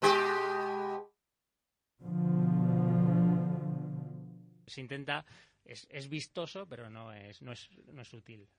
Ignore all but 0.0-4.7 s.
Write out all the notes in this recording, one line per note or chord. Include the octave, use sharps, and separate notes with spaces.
B2 G#3 G4
B2 D3 F3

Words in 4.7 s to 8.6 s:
Se intenta, es, es vistoso, pero no es, no es, no es útil.